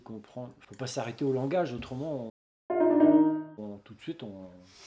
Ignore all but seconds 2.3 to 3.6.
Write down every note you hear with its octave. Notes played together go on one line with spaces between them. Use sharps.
F4
D#4
D4
D#3 D#4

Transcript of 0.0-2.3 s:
de comprendre. Il ne faut pas s'arrêter au langage, autrement,